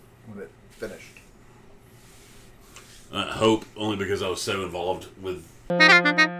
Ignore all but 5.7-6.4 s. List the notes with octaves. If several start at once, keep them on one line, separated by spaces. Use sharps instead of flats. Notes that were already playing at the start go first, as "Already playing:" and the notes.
Already playing: F3
D#4
G4
F4
D4
D#4